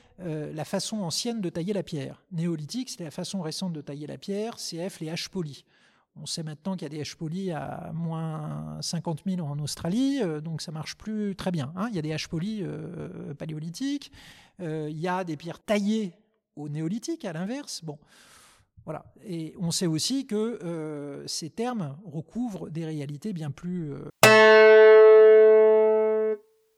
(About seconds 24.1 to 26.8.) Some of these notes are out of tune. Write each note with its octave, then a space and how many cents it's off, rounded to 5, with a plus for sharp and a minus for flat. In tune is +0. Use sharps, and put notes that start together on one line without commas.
A3 -20 A5 +0